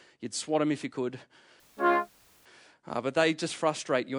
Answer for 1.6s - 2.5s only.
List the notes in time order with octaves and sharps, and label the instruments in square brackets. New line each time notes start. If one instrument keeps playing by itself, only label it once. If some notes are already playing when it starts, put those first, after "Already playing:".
[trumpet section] G#3 C#4 F4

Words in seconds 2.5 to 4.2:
Uh, but they just frustrate you.